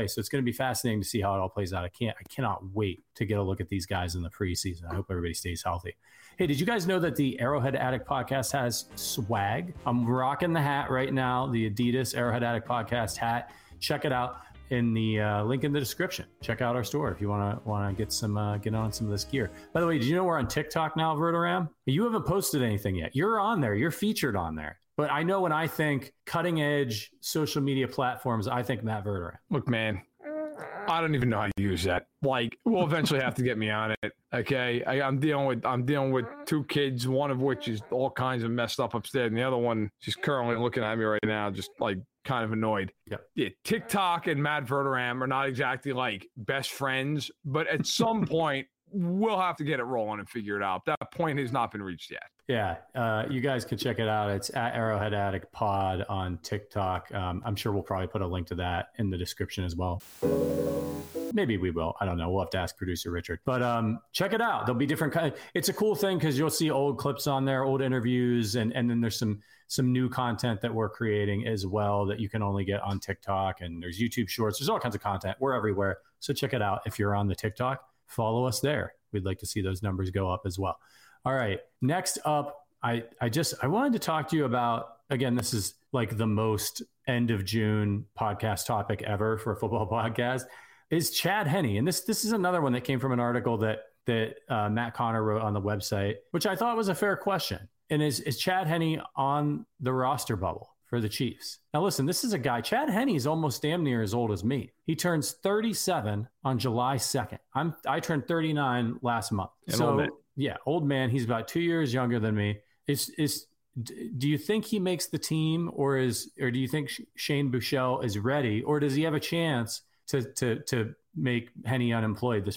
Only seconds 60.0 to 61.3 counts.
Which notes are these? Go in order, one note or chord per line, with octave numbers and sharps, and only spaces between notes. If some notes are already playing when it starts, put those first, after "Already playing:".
E2 D3 G#3 B4
C#5
B4
C#5
B4
C#5
B4
C#4 E4 B4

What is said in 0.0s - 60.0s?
So it's going to be fascinating to see how it all plays out. I can't, I cannot wait to get a look at these guys in the preseason. I hope everybody stays healthy. Hey, did you guys know that the Arrowhead Addict podcast has swag? I'm rocking the hat right now, the Adidas Arrowhead Addict podcast hat. Check it out in the uh, link in the description. Check out our store if you want to want to get some uh, get on some of this gear. By the way, did you know we're on TikTok now, Verderame? You haven't posted anything yet. You're on there. You're featured on there. But I know when I think cutting edge social media platforms, I think Matt Verderame. Look, man, I don't even know how to use that. Like, we'll eventually have to get me on it. Okay, I, am dealing with I'm dealing with two kids, one of which is all kinds of messed up upstairs, and the other one she's currently looking at me right now, just like kind of annoyed. Yep. Yeah, TikTok and Matt Verderame are not exactly like best friends, but at some point we'll have to get it rolling and figure it out. That point has not been reached yet. Yeah, uh, you guys can check it out. It's at Arrowhead Addict Pod on TikTok. Um, I'm sure we'll probably put a link to that in the description as well.